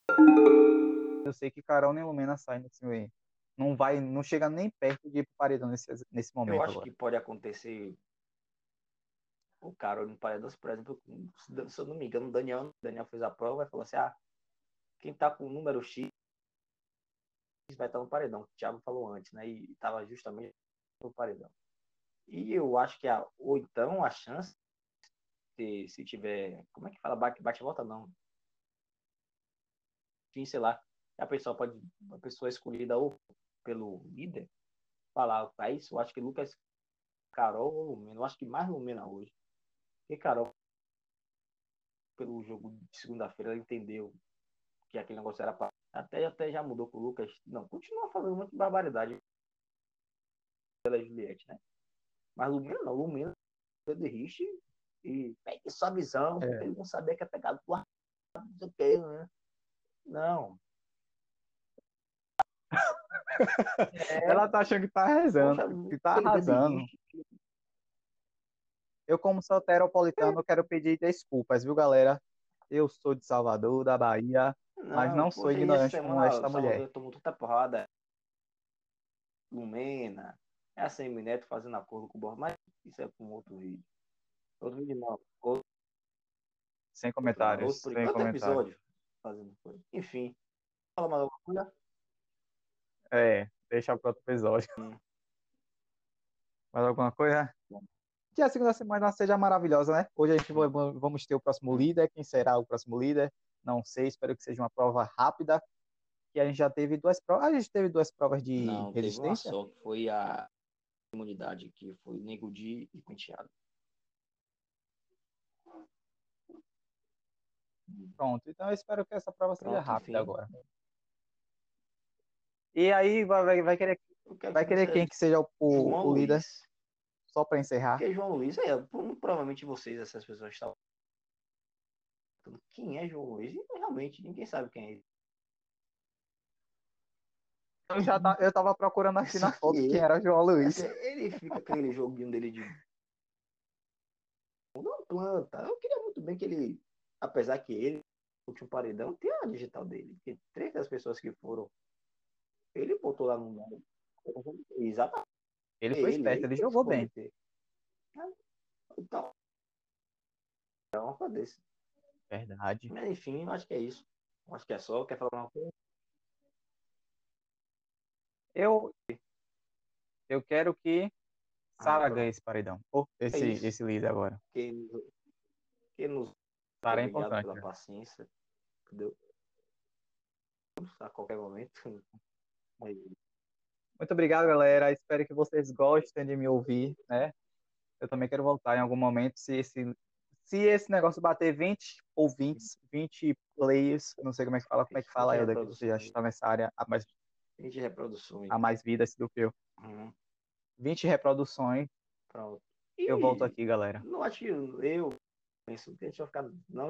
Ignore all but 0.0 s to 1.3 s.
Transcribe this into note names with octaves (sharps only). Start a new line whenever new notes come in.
B4
D#4
C#4
A4
G#4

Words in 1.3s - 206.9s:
eu sei que Carol nem Lumena saem nesse meio. Não vai, não chega nem perto de ir pro paredão nesse, nesse momento Eu acho agora. que pode acontecer o cara no paredão, por exemplo, se eu não me engano, o Daniel, Daniel fez a prova e falou assim: ah, quem tá com o número X vai estar no paredão. O Thiago falou antes, né? E estava justamente no paredão. E eu acho que a, ou então a chance, se, se tiver. Como é que fala? Bate, bate volta, não. Enfim, sei lá. A pessoa pode. A pessoa escolhida ou pelo líder falar, tá isso? Eu acho que Lucas, Carol ou Lumena. Eu acho que mais Lumena hoje. Porque Carol, pelo jogo de segunda-feira, ela entendeu que aquele negócio era para. Até, até já mudou pro Lucas. Não, continua fazendo de barbaridade pela Juliette, né? Mas Lumena não, Lumena de Rich e pegue sua visão, É. ele não sabia que é pegado não sei o que, né? Não. É, Ela tá achando que tá rezando, poxa, que tá arrasando. Eu, como soteropolitano, quero pedir desculpas, viu, galera? Eu sou de Salvador, da Bahia. Mas não sou ignorante essa como esta mulher. Tomou tanta porrada. Lumena, é a Semineto fazendo acordo com o Borges, mas isso é para um outro vídeo. Outro vídeo não. Outro, Sem comentários, outro, sem outro comentários. episódio. Fazendo coisa. Enfim. Fala mais alguma coisa? É, deixa para outro episódio. Hum. Mais alguma coisa? Que a segunda semana seja maravilhosa, né? Hoje a gente vai- vamos ter o próximo líder. Quem será o próximo líder? Não sei, espero que seja uma prova rápida, que a gente já teve duas provas. A gente teve duas provas de Não, teve uma resistência. só, que foi a imunidade, que foi Nego Di e Penteado. Pronto, então eu espero que essa prova seja Pronto, rápida enfim. agora. E aí vai, vai, querer, vai que querer quem que seja o, o, o líder, Luiz. Só para encerrar. Porque João Luiz, é, pro- provavelmente vocês, essas pessoas estavam. Quem é João Luiz? E, realmente, ninguém sabe quem é ele. Eu já tá, eu tava procurando aqui na foto que quem era João Luiz. Ele fica com aquele joguinho dele de. Não planta. Eu queria muito bem que ele, apesar que ele, no último paredão, tem a digital dele. Porque três das pessoas que foram, ele botou lá no. Exatamente. Ele foi esperto, ele jogou bem. Então. É uma coisa desse. Verdade. Mas enfim, acho que é isso. Acho que é só. Quer falar uma coisa? Eu, eu quero que Sara Ah, ganhe esse paredão. Ou esse, É esse líder agora. Que, que nos Sara é importante. pela né? paciência. Entendeu? A qualquer momento. Mas, Muito obrigado, galera. Espero que vocês gostem de me ouvir, né? Eu também quero voltar em algum momento. Se esse, se esse negócio bater 20 ouvintes, 20 players, não sei como é que fala, como é que fala, Helder, que você já está nessa área há mais, 20 reproduções. há mais vidas do que eu. Uhum, 20 reproduções, pronto. eu E volto aqui, galera. Não acho que eu penso que a gente vai ficar não